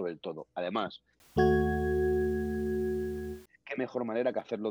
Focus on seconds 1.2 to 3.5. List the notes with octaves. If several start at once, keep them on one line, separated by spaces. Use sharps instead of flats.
D#2 A3 F#4 G#6